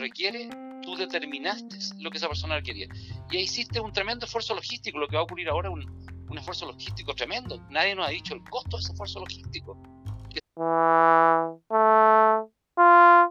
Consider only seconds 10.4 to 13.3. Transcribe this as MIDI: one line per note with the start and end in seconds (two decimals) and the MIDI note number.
10.60 11.52 52
11.73 12.39 57
12.78 13.23 65